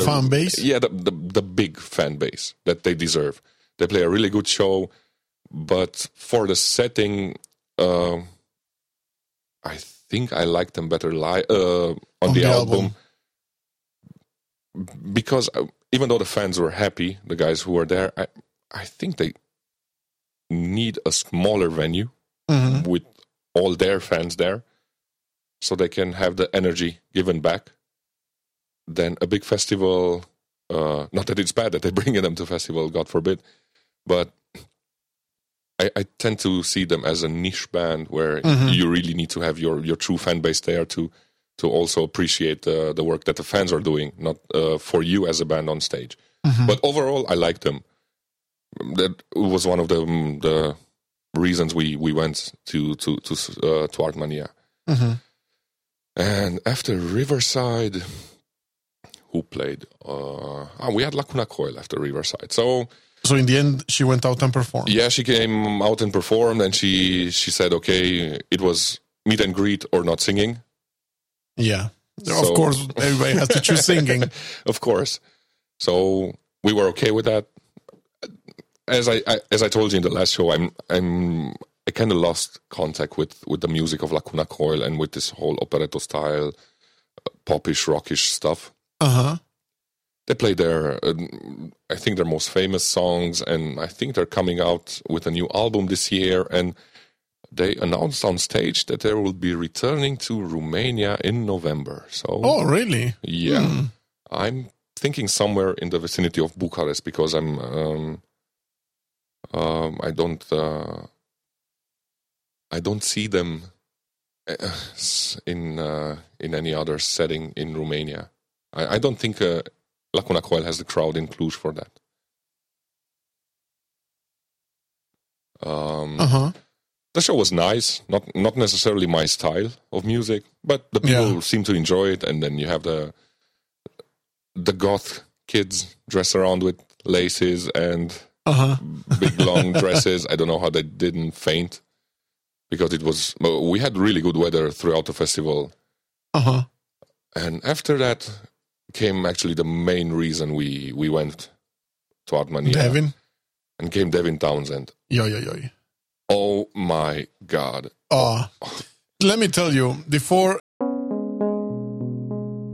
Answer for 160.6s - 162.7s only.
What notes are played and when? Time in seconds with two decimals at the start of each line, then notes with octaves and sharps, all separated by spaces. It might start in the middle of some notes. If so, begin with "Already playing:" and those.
160.81 B3 C#4
161.11 G#3
161.41 G#3
161.70 B2
162.00 B2
162.31 G#3